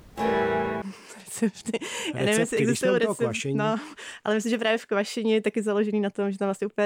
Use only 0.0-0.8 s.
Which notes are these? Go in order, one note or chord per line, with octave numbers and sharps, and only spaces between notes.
E2 A2 E3 G3 A3 A#4 G#5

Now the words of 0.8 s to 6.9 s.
recepty. Já nevím, jestli existují recepty. No, ale myslím, že právě v kvašení je taky založený na tom, že tam vlastně úplně